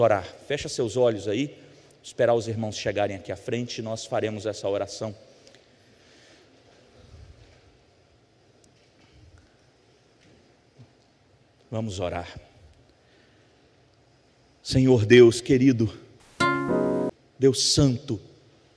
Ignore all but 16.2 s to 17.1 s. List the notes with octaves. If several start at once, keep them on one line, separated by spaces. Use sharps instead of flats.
C#3 F4
F#3 B3 D#4 G#4